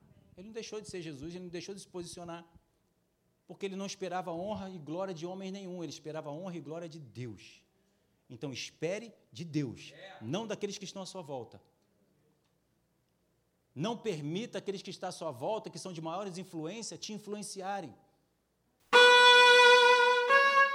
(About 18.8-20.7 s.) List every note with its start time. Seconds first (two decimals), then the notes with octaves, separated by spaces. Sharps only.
18.93 B4
20.28 C#5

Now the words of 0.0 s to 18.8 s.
Ele não deixou de ser Jesus, ele não deixou de se posicionar. Porque ele não esperava honra e glória de homem nenhum, ele esperava honra e glória de Deus. Então espere de Deus, não daqueles que estão à sua volta. Não permita aqueles que estão à sua volta, que são de maiores influência, te influenciarem.